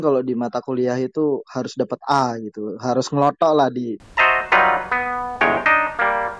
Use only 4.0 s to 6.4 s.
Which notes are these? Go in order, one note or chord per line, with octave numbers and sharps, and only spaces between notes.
F#4 C5 D#5 E5 A5 A#5
F#3 G3 D#4 F4 B4
B3
G1 E2 G#3 C#5 G5
D4 D#4 D#5
G3 A#3